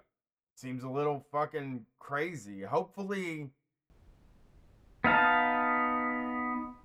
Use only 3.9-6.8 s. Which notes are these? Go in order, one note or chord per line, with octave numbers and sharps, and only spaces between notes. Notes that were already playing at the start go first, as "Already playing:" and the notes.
B3 D#4 F5 A5